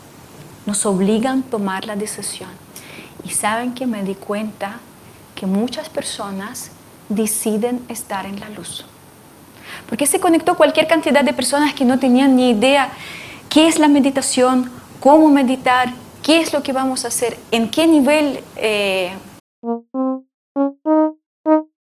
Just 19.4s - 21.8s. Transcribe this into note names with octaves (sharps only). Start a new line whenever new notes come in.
A#3
C4
C#4
D#4
D#4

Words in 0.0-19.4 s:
nos obligan a tomar la decisión. Y saben que me di cuenta que muchas personas deciden estar en la luz. Porque se conectó cualquier cantidad de personas que no tenían ni idea qué es la meditación, cómo meditar, qué es lo que vamos a hacer, en qué nivel eh,